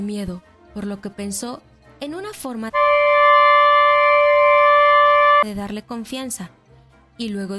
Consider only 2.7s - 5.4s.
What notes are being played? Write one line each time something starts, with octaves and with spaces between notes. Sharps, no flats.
D5 C6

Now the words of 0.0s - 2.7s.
miedo, por lo que pensó en una forma